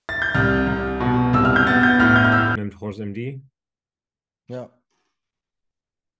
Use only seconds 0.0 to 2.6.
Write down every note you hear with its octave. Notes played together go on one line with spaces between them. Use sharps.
A6
G6
C2 F6
C2
B2
C2 E6
F6
G6
B3 A6
G6
A2 F6
G6
F6
E6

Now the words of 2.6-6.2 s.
nimmt Horst MD. Ja.